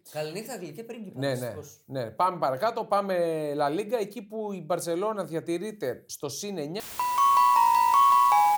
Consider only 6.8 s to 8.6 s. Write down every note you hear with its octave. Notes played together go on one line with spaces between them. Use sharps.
B5
C#6
B5
A#5
B5
C#6
B5
G#5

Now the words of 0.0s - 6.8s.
Καληνύχτα γλυκέ πριν Ναι, ναι, ναι. Πάμε παρακάτω. Πάμε La Liga, εκεί που η Μπαρσελόνα διατηρείται στο συν 9